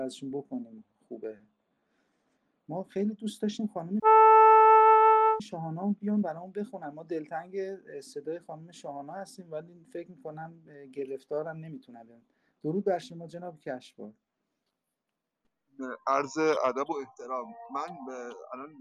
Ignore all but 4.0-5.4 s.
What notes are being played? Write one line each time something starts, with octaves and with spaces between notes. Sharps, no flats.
A4